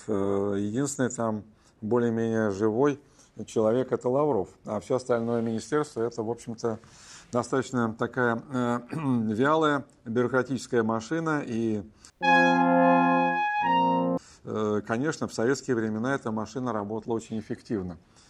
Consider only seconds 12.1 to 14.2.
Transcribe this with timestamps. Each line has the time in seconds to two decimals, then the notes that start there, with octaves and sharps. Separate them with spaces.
12.22 F3 C4 F4 G#5
12.57 G#5
13.60 A#2 F3 C4 A#5